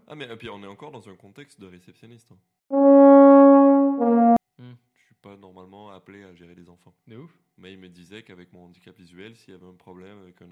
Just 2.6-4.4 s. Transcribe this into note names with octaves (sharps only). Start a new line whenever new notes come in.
C#4
A#3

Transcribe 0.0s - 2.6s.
Ah mais et puis on est encore dans un contexte de réceptionniste. hein.